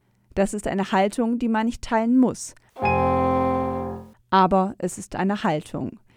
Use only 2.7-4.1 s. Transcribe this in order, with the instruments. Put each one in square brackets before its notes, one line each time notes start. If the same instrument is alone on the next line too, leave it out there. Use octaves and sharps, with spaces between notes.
[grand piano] F1 G#5 D#7 [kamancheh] C4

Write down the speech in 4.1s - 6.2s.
aber es ist eine Haltung.